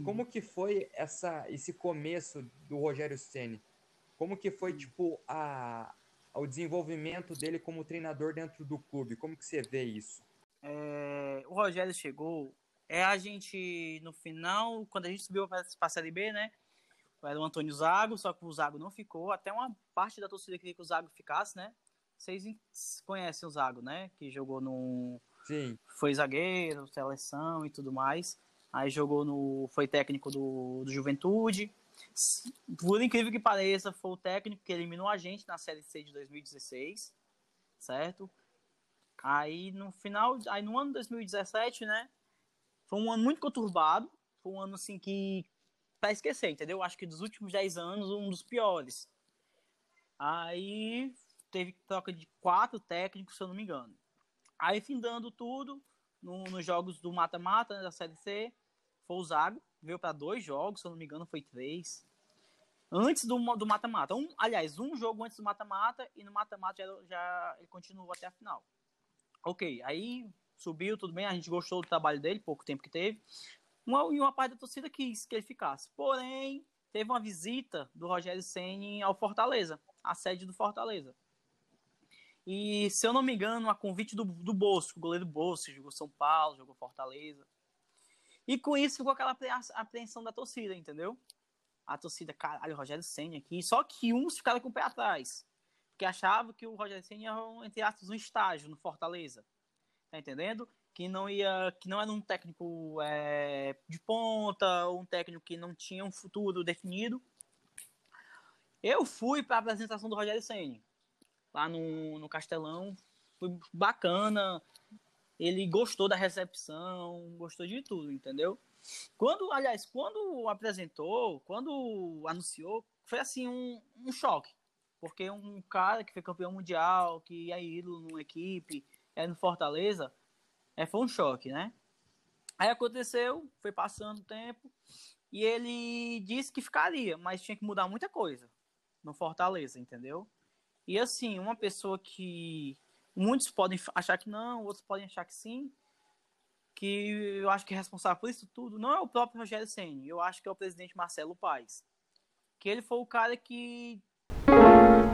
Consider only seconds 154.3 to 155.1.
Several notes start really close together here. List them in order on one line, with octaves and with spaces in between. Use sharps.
C#4 G#4 A#3 A3 F4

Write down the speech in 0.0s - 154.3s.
como que foi essa esse começo do Rogério Ceni? Como que foi tipo a o desenvolvimento dele como treinador dentro do clube? Como que você vê isso? É, o Rogério chegou, é a gente no final, quando a gente subiu para a Série B, né? Era o Antônio Zago, só que o Zago não ficou. Até uma parte da torcida queria que o Zago ficasse, né? Vocês conhecem o Zago, né? Que jogou no. Sim. Foi zagueiro, seleção e tudo mais. Aí jogou no. Foi técnico do, do Juventude. Por incrível que pareça, foi o técnico que eliminou a gente na Série C de 2016. Certo? Aí no final. Aí no ano de 2017, né? Foi um ano muito conturbado. Foi um ano assim que para esquecer, entendeu? Acho que dos últimos 10 anos, um dos piores. Aí teve troca de quatro técnicos, se eu não me engano. Aí, findando tudo, no, nos jogos do mata-mata né, da Série C, foi o Zago, veio para dois jogos, se eu não me engano, foi três. Antes do mata-mata. Um, aliás, um jogo antes do mata-mata, e no mata-mata já, já ele continuou até a final. Ok, aí subiu, tudo bem, a gente gostou do trabalho dele, pouco tempo que teve. Uma, e uma parte da torcida quis que ele ficasse. Porém, teve uma visita do Rogério Senni ao Fortaleza, a sede do Fortaleza. E, se eu não me engano, a convite do, do Bosco, o goleiro Bosco, jogou São Paulo, jogou Fortaleza. E com isso ficou aquela apreensão da torcida, entendeu? A torcida, caralho, o Rogério Senna aqui. Só que uns ficaram com o pé atrás. Porque achavam que o Rogério Senna era, entre aspas, um estágio no Fortaleza. Tá entendendo? Que não ia, que não era um técnico é, de ponta, ou um técnico que não tinha um futuro definido. Eu fui para a apresentação do Rogério Senni, lá no, no Castelão, foi bacana. Ele gostou da recepção, gostou de tudo, entendeu? Quando, aliás, quando apresentou, quando anunciou, foi assim um, um choque, porque um cara que foi campeão mundial, que é ídolo numa equipe, é no Fortaleza, é, foi um choque, né? Aí aconteceu, foi passando o tempo, e ele disse que ficaria, mas tinha que mudar muita coisa no Fortaleza, entendeu? E assim, uma pessoa que muitos podem achar que não, outros podem achar que sim, que eu acho que é responsável por isso tudo não é o próprio Rogério Senni, eu acho que é o presidente Marcelo Paes. Que ele foi o cara que